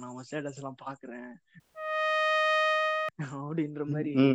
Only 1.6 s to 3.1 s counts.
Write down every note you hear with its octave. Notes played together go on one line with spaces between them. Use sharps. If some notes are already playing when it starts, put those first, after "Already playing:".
D#5